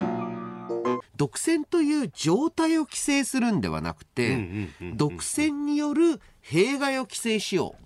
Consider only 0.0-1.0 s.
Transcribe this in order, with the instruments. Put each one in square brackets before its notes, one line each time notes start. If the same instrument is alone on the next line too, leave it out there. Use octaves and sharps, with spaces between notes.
[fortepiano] B1 A#2
[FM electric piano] D6 D#6
F4 A#4 D5
[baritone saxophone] B2 [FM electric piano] B4 [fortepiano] C6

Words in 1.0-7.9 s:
独占という状態を規制するんではなくて、独占による弊害を規制しよう。